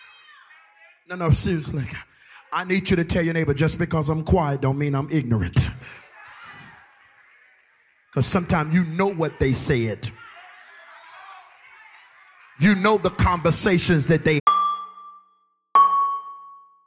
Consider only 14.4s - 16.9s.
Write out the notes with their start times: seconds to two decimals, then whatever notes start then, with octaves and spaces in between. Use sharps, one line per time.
14.47 D6
15.75 C#6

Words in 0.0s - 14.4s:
No, no, seriously. I need you to tell your neighbor just because I'm quiet don't mean I'm ignorant. Because sometimes you know what they said. You know the conversations that they